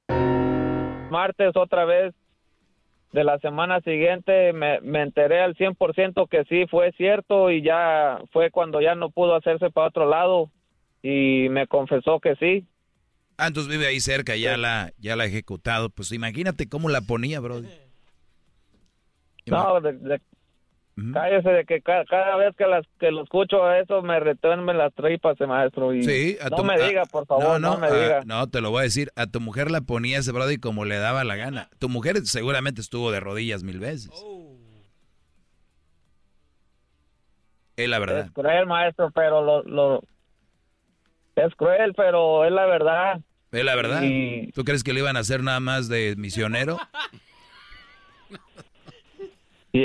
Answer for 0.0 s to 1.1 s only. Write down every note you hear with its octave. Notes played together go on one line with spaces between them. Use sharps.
F1 C4 F#4 A#5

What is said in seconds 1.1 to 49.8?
martes otra vez de la semana siguiente me, me enteré al 100% que sí fue cierto y ya fue cuando ya no pudo hacerse para otro lado y me confesó que sí. Ah, entonces vive ahí cerca, ya la ya la ha ejecutado. Pues imagínate cómo la ponía, Brody. No, de, de- cállese de que ca- cada, vez que las que lo escucho eso me retuermen las tripas, maestro. Y Sí, a no tu- me a- diga, por favor, no, me ah, diga. no, te lo voy a decir. A tu mujer la ponía ese Brody como le daba la gana. Tu mujer seguramente estuvo de rodillas mil veces. Es la verdad. Es cruel, maestro, pero lo, lo es cruel, pero es la verdad. Es la verdad. Y- ¿Tú crees que le iban a hacer nada más de misionero? Y